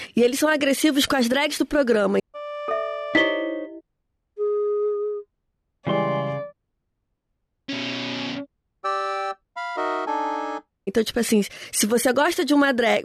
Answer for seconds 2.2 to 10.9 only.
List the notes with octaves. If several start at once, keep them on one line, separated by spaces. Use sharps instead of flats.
D5
A4 E5
D#4 E4 G4 C5 C#5 D#5 B6 G7
G#4
C#3 E3 G3 G#3 D5 C6
B2 C#4
G4 D5 G5 E6
F5 B5
D#4 F#4 A#4 D#5 E5
D4 D#4 A4 G#5